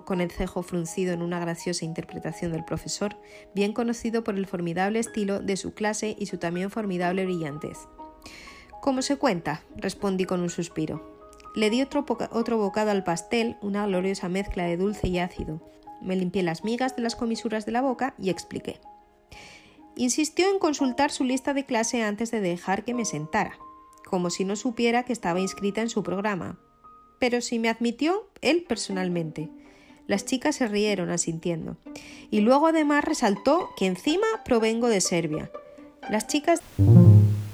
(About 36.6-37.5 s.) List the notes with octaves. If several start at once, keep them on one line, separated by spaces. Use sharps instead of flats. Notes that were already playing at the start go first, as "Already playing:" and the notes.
G2
A#2
F3
G#2